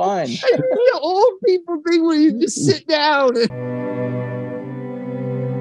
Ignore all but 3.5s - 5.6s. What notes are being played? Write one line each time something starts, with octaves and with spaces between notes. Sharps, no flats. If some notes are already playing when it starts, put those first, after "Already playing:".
Already playing: B2 G3 B3 D4
C3 G3 B3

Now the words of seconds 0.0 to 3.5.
Fine. I need an old people thing where you just sit down.